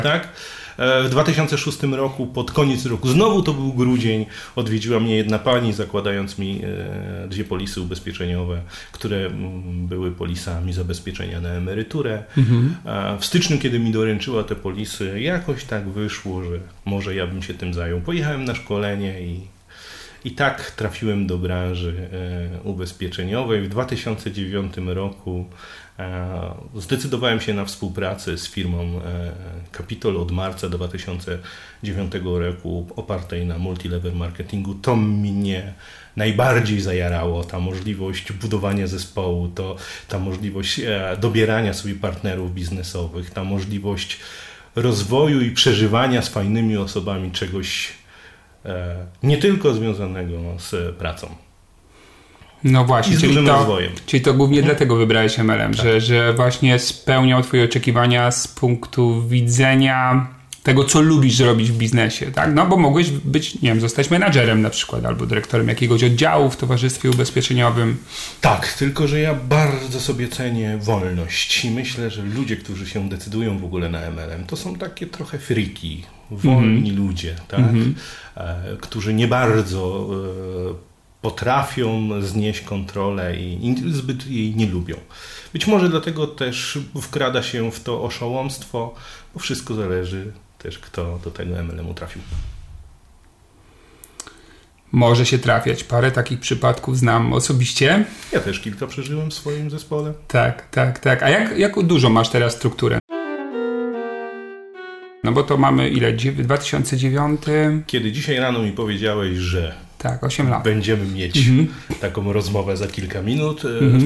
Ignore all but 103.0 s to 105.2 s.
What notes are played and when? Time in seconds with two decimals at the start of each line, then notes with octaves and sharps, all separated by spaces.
103.11 E4 G4
103.25 D4
103.38 C#4
103.51 B3 A#4
103.93 A#3 G4
104.75 F#4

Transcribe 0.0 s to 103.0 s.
tak? E, w 2006 roku, pod koniec roku, znowu to był grudzień, odwiedziła mnie jedna pani, zakładając mi e, dwie polisy ubezpieczeniowe, które mm, były polisami zabezpieczenia na emeryturę. Mhm. W styczniu, kiedy mi doręczyła te polisy, jakoś tak wyszło, że może ja bym się tym zajął. Pojechałem na szkolenie i i tak trafiłem do branży e, ubezpieczeniowej. W 2009 roku e, zdecydowałem się na współpracę z firmą Capitol od marca 2009 roku opartej na multilevel marketingu. To mnie najbardziej zajarało, ta możliwość budowania zespołu, to ta możliwość e, dobierania sobie partnerów biznesowych, ta możliwość rozwoju i przeżywania z fajnymi osobami czegoś E, nie tylko związanego z pracą. No właśnie, czyli to, rozwojem. czyli to głównie hmm. dlatego wybrałeś MLM, tak. że, że właśnie spełniał Twoje oczekiwania z punktu widzenia tego, co lubisz robić w biznesie, tak? No bo mogłeś być, nie wiem, zostać menadżerem na przykład, albo dyrektorem jakiegoś oddziału w towarzystwie ubezpieczeniowym. Tak, tylko że ja bardzo sobie cenię wolność i myślę, że ludzie, którzy się decydują w ogóle na MLM, to są takie trochę friki, wolni mm -hmm. ludzie, tak? Mm -hmm. którzy nie bardzo e, potrafią znieść kontrolę i zbyt jej nie lubią. Być może dlatego też wkrada się w to oszołomstwo, bo wszystko zależy też kto do tego MLM-u trafił. Może się trafiać. Parę takich przypadków znam osobiście. Ja też kilka przeżyłem w swoim zespole. Tak, tak, tak. A jak, jak dużo masz teraz strukturę?